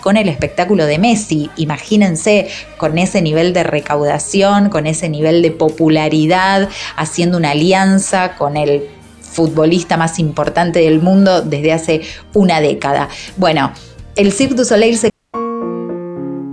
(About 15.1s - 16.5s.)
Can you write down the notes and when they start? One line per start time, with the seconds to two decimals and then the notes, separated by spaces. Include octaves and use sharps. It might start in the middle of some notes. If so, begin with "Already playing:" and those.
15.34 A#3 C#6
15.61 F3
15.89 F3
16.16 C#3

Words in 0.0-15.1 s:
con el espectáculo de Messi. Imagínense con ese nivel de recaudación, con ese nivel de popularidad, haciendo una alianza con el futbolista más importante del mundo desde hace una década. Bueno, el Cirque du Soleil se